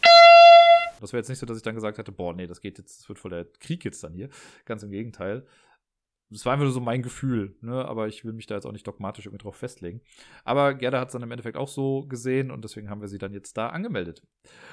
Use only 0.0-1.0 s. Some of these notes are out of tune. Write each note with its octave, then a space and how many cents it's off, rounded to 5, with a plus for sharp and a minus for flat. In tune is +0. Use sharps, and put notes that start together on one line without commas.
F5 -40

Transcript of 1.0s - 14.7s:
Das wäre jetzt nicht so, dass ich dann gesagt hätte, boah, nee, das geht jetzt, das wird voll der Krieg jetzt dann hier. Ganz im Gegenteil. Das war einfach nur so mein Gefühl, ne? Aber ich will mich da jetzt auch nicht dogmatisch irgendwie drauf festlegen. Aber Gerda hat es dann im Endeffekt auch so gesehen und deswegen haben wir sie dann jetzt da angemeldet.